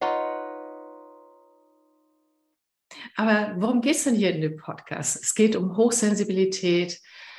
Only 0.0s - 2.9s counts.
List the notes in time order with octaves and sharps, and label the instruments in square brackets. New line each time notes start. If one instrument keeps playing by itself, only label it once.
[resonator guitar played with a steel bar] D#4 F4 B4 C#5 D#5 F#5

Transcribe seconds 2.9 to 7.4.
Aber worum geht es denn hier in dem Podcast? Es geht um Hochsensibilität,